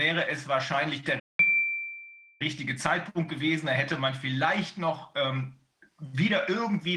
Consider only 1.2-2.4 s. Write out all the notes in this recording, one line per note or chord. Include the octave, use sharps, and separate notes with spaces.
D7